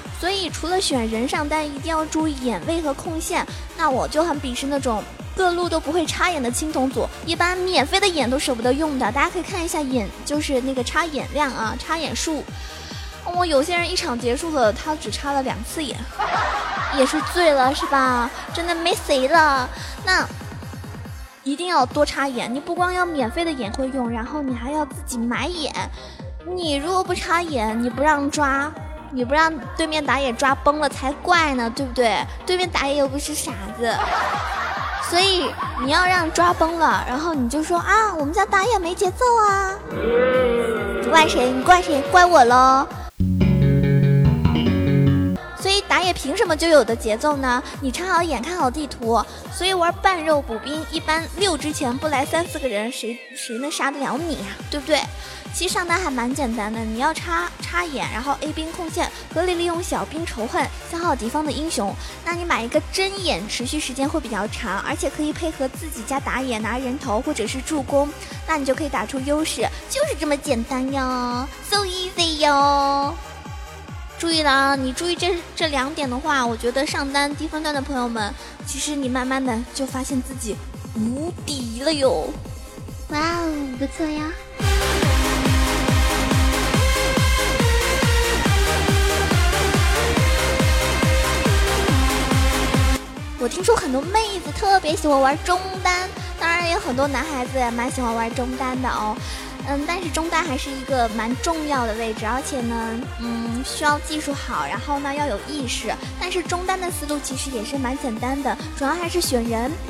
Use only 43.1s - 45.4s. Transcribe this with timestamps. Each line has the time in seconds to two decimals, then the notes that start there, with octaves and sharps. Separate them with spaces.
43.20 F#2
43.40 C#2 F#3
43.61 C#3
43.83 C#3
44.03 C#3
44.24 D#2
44.44 D#2
44.55 D#3
44.66 F#2 F#3
44.87 C#3
45.06 F#2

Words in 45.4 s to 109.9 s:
所以打野凭什么就有的节奏呢？你插好眼，看好地图。所以玩半肉补兵，一般六之前不来三四个人，谁谁能杀得了你呀？对不对？其实上单还蛮简单的，你要插插眼，然后 A 兵控线，合理利用小兵仇恨，消耗敌方的英雄。那你买一个针眼，持续时间会比较长，而且可以配合自己家打野拿人头或者是助攻，那你就可以打出优势，就是这么简单哟，so easy 哟。注意了啊！你注意这这两点的话，我觉得上单低分段的朋友们，其实你慢慢的就发现自己无敌了哟！哇哦，不错呀！我听说很多妹子特别喜欢玩中单，当然也有很多男孩子也蛮喜欢玩中单的哦。嗯，但是中单还是一个蛮重要的位置，而且呢，嗯，需要技术好，然后呢要有意识。但是中单的思路其实也是蛮简单的，主要还是选人。